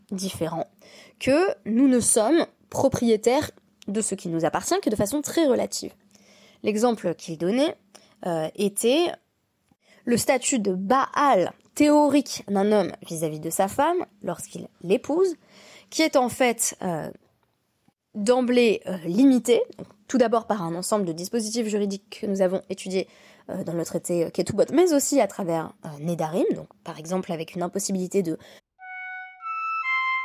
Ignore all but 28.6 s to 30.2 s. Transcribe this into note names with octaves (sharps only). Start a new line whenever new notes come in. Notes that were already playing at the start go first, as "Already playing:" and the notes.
F#5
E6
C6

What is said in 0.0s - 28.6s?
différents que nous ne sommes propriétaires de ce qui nous appartient que de façon très relative. L'exemple qu'il donnait était le statut de Baal théorique d'un homme vis-à-vis de sa femme lorsqu'il l'épouse, qui est en fait euh, d'emblée euh, limité, tout d'abord par un ensemble de dispositifs juridiques que nous avons étudiés euh, dans le traité Ketubot, mais aussi à travers Nedarim, donc par exemple avec une impossibilité de